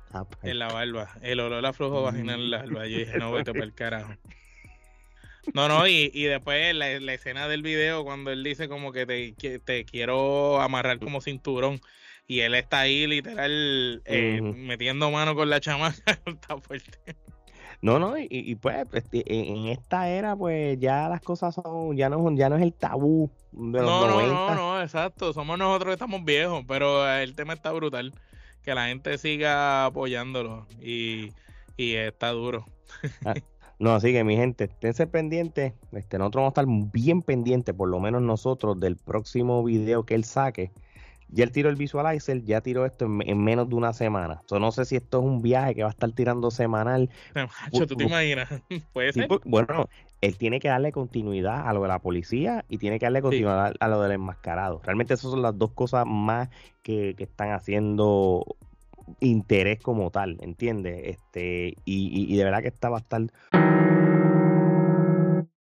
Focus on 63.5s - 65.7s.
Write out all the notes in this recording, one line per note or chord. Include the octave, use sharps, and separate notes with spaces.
D#3 E3 F#3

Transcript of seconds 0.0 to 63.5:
En la barba. El olor a flujo vaginal en la barba. Yo dije, no, vete para el carajo. No, no, y, y después la, la escena del video cuando él dice como que te, que te quiero amarrar como cinturón y él está ahí literal eh, metiendo mano con la chamaca, está fuerte. No, no, y, y pues este, en esta era, pues ya las cosas son, ya no, ya no es el tabú de los No, no, 90. no, no, exacto, somos nosotros que estamos viejos, pero el tema está brutal, que la gente siga apoyándolo y, y está duro. No, así que mi gente, esténse pendientes. Este, nosotros vamos a estar bien pendientes, por lo menos nosotros, del próximo video que él saque. Ya él tiró el visualizer, ya tiró esto en, menos de una semana. Yo no sé si esto es un viaje que va a estar tirando semanal. Macho, ¿tú te imaginas? ¿Puede ser? bueno, él tiene que darle continuidad a lo de la policía y tiene que darle continuidad a lo del enmascarado. Realmente esas son las dos cosas más que, que están haciendo interés como tal, ¿entiendes? Este, y, de verdad que esta va a estar